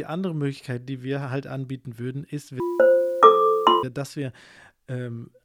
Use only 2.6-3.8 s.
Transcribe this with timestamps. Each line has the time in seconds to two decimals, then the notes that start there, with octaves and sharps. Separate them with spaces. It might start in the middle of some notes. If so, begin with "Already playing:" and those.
Already playing: F4
2.80 C5
3.23 A4 D6
3.67 F4 C6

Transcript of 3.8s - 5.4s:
dass wir ähm,